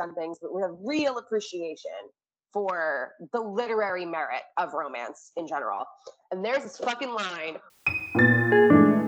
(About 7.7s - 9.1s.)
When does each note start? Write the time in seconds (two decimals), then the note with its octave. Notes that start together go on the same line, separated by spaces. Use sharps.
7.86 D#7
8.15 A#2 B3 A6
8.52 G#4
8.70 E3 G#3 A3 D4